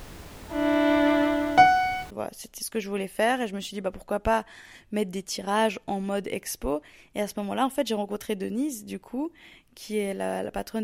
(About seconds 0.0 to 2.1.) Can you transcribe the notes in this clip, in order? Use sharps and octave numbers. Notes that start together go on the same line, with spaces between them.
D4 E4
F#5